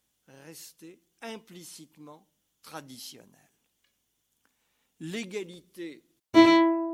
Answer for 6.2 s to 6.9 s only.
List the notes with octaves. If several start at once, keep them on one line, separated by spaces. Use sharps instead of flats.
E4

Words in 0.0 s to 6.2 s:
restait implicitement traditionnelle. L'égalité